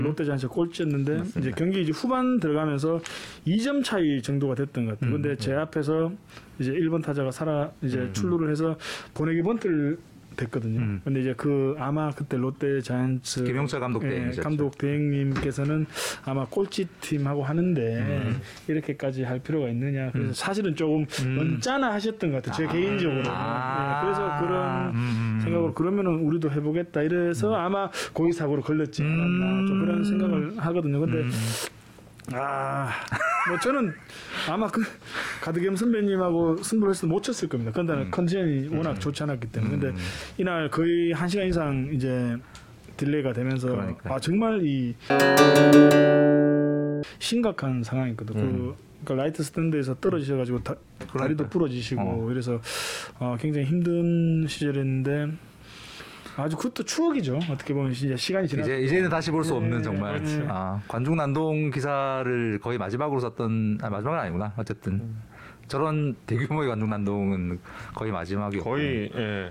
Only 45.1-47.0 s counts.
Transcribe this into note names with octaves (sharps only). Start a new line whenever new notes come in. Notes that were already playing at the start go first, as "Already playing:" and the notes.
Already playing: C#3 B3
F#3
D3 G4
D3
D3
D3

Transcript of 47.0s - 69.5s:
심각한 상황이거든. 그 그러니까 라이트 스탠드에서 떨어지셔가지고 다, 다리도 부러지시고 어. 이래서 어, 굉장히 힘든 시절이었는데 아주 그것도 추억이죠. 어떻게 보면 이제 시간이 지나 이제 이제는 다시 볼수 네, 없는 정말 그렇죠. 아, 관중 난동 기사를 거의 마지막으로 썼던 아 마지막은 아니구나 어쨌든 저런 대규모의 관중 난동은 거의 마지막이었고 거의 예.